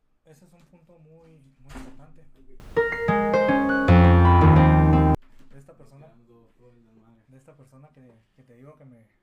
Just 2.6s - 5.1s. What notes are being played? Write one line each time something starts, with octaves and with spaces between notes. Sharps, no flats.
A#4
C7
G#3
C5
C#4
F#6
F2
C4
B5
D#2
C4
C4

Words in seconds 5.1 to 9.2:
de esta persona, de esta persona que, que te digo que me